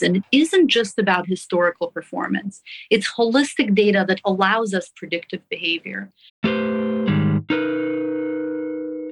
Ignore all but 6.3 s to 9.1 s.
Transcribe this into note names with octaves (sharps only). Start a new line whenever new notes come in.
A3 G4 B4 C5
G#2 D#3 G3 G#3
D#4 A#4 B4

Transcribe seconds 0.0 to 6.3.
And it isn't just about historical performance, it's holistic data that allows us predictive behavior.